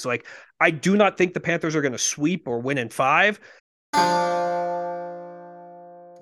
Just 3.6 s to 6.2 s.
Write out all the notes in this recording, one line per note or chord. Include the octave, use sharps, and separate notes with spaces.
F3 D4